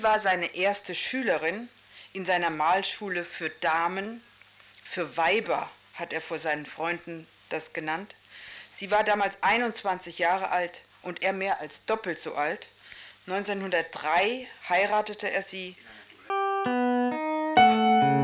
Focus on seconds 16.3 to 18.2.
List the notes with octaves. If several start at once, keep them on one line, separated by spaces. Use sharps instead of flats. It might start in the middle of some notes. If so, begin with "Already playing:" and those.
Already playing: G4
B3
D#4
A3 F#5
C#3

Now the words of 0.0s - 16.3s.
war seine erste Schülerin in seiner Malschule für Damen, für Weiber hat er vor seinen Freunden das genannt. Sie war damals 21 Jahre alt und er mehr als doppelt so alt. 1903 heiratete er sie.